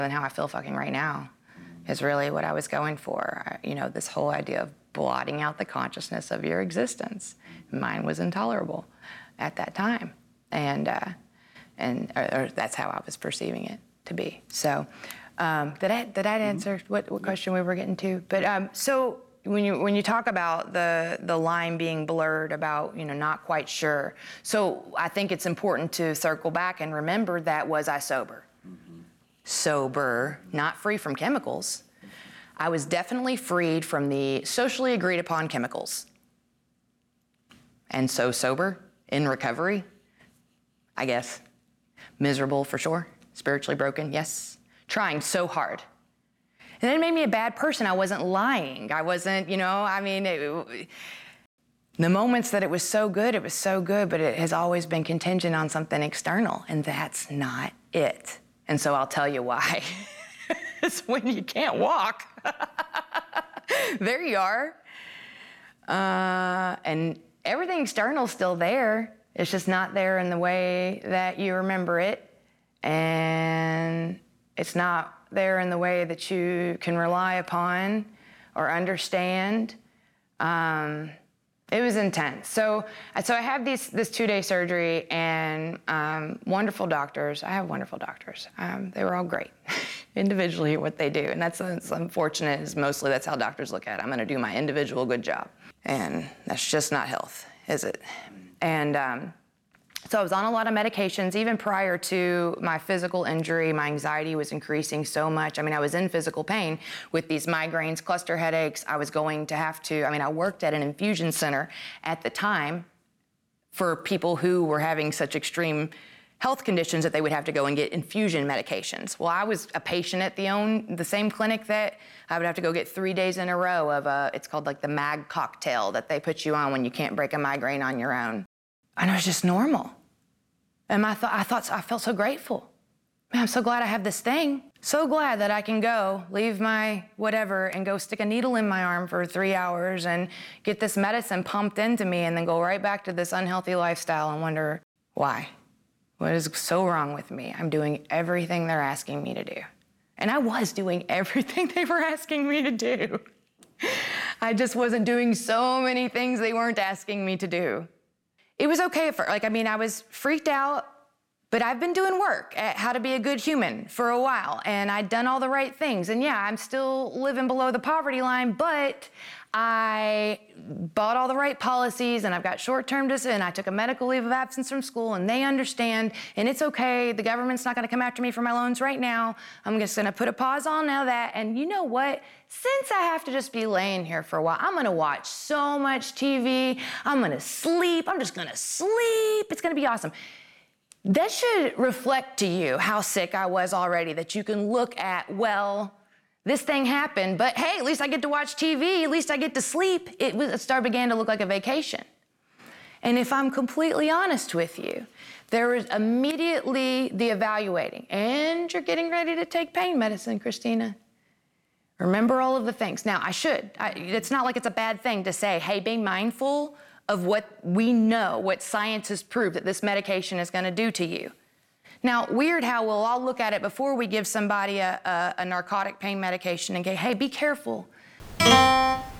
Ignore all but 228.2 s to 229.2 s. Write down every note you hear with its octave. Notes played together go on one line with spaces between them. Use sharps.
E4
A#3
C4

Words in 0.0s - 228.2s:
than how I feel fucking right now, is really what I was going for. You know, this whole idea of blotting out the consciousness of your existence. Mine was intolerable at that time. And, uh, and or, or that's how I was perceiving it to be. So, um, did I did I answer what, what question we were getting to? But um, so when you when you talk about the the line being blurred about you know not quite sure, so I think it's important to circle back and remember that was I sober, sober, not free from chemicals. I was definitely freed from the socially agreed upon chemicals. And so sober, in recovery, I guess. Miserable for sure. Spiritually broken, yes. Trying so hard. And it made me a bad person. I wasn't lying. I wasn't, you know, I mean, it, the moments that it was so good, it was so good, but it has always been contingent on something external, and that's not it. And so I'll tell you why. it's when you can't walk. there you are. Uh, and everything external is still there. It's just not there in the way that you remember it. And it's not there in the way that you can rely upon or understand. Um, it was intense. So, so I had these, this two-day surgery and um, wonderful doctors. I have wonderful doctors. Um, they were all great individually at what they do, and that's, that's unfortunate. Is mostly that's how doctors look at it. I'm going to do my individual good job, and that's just not health, is it? And um, so I was on a lot of medications even prior to my physical injury. My anxiety was increasing so much. I mean, I was in physical pain with these migraines, cluster headaches. I was going to have to, I mean, I worked at an infusion center at the time for people who were having such extreme health conditions that they would have to go and get infusion medications. Well, I was a patient at the own the same clinic that I would have to go get three days in a row of a it's called like the mag cocktail that they put you on when you can't break a migraine on your own. And it was just normal. And I thought I thought I felt so grateful. Man, I'm so glad I have this thing. So glad that I can go, leave my whatever, and go stick a needle in my arm for three hours and get this medicine pumped into me and then go right back to this unhealthy lifestyle and wonder why. What is so wrong with me? I'm doing everything they're asking me to do. And I was doing everything they were asking me to do. I just wasn't doing so many things they weren't asking me to do. It was okay for, like, I mean, I was freaked out, but I've been doing work at how to be a good human for a while, and I'd done all the right things. And yeah, I'm still living below the poverty line, but I bought all the right policies and I've got short term disability and I took a medical leave of absence from school and they understand and it's okay. The government's not gonna come after me for my loans right now. I'm just gonna put a pause on now that. And you know what? Since I have to just be laying here for a while, I'm gonna watch so much TV. I'm gonna sleep. I'm just gonna sleep. It's gonna be awesome. That should reflect to you how sick I was already, that you can look at, well, this thing happened, but hey, at least I get to watch TV, at least I get to sleep. It, was, it started began to look like a vacation. And if I'm completely honest with you, there was immediately the evaluating, and you're getting ready to take pain medicine, Christina. Remember all of the things. Now, I should. I, it's not like it's a bad thing to say, hey, be mindful of what we know, what science has proved that this medication is going to do to you. Now, weird how we'll all look at it before we give somebody a, a, a narcotic pain medication and go, hey, be careful.